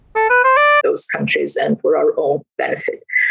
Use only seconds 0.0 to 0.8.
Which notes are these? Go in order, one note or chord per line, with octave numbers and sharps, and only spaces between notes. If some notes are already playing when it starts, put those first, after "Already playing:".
A4
B4
C5
D5